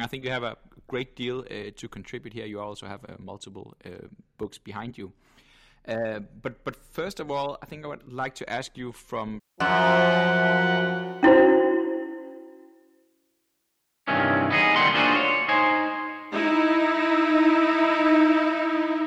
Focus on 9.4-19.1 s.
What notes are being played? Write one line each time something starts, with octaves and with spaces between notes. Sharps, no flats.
F#2 F3 F#5
C#4 E4 F#4 C5
G2 C3 D#3 E3 C#4
B3 D#4 G#4
D#3 F#3 G3 A3 F#5 C6
A#3 D4 F4 F#4 G#4 C5
C#5
D#4 C5 G#5
D#4 E4